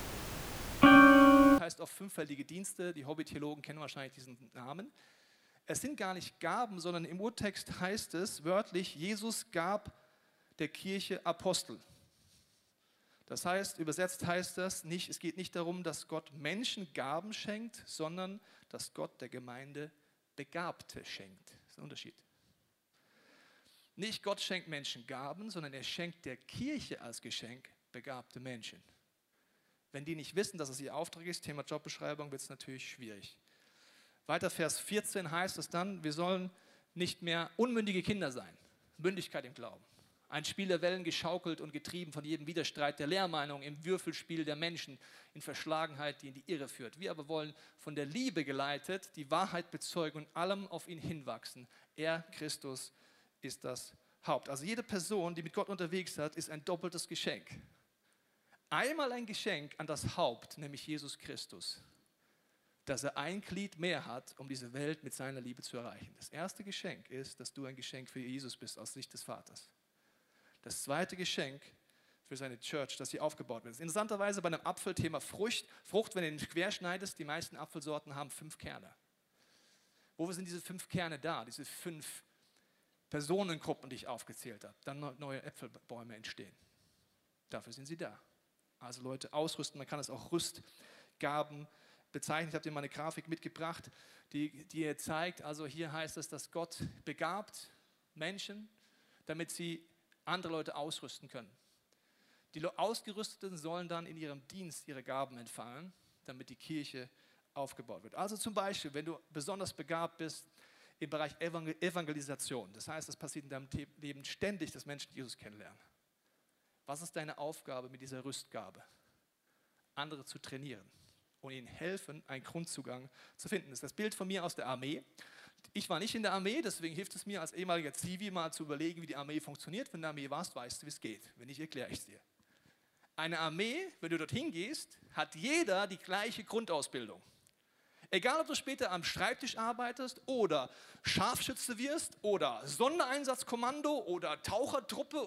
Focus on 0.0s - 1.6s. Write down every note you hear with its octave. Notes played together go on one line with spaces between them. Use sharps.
C#4 D4 G5